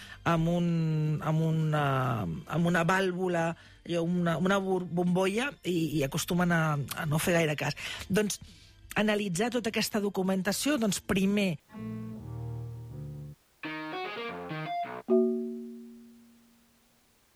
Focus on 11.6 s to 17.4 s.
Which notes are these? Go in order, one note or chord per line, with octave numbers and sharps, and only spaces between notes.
A#1 A3
D#2 A#2
D2
D#3
F#4
G#3
A#3
F2
D#3
F5
B1
A#3 F#4 E5